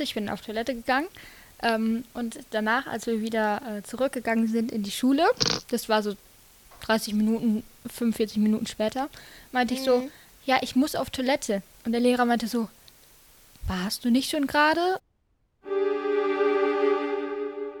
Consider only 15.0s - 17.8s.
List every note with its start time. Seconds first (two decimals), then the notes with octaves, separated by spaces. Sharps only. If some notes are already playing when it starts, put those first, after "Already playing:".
15.66 D4 G4 G#4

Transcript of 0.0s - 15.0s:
Ich bin auf Toilette gegangen. Ähm, und danach, als wir wieder äh, zurückgegangen sind in die Schule, das war so 30 Minuten, 45 Minuten später, meinte mhm. ich so, mhm. ja, ich muss auf Toilette. Und der Lehrer meinte so, warst du nicht schon gerade?